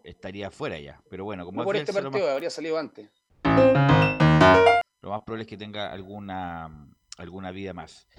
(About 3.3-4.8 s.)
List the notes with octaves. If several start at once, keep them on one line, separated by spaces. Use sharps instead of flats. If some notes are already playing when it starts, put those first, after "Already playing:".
A1
C4
C#3
G#1
E7
D#2
F#2
A#4
F5